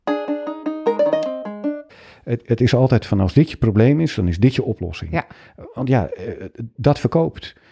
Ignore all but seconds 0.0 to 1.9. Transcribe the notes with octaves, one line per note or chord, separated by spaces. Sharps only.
D4 G#4
D4
D#4
D#4
G#3 A#4
D5
D#3
D#5
C4
G#3
D4